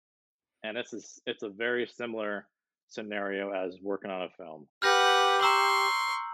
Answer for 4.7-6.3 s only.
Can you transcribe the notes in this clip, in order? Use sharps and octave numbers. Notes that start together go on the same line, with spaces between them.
G4 B4 F#5 F6 G6 A#6
A#5 C6 C#6 E6 F#7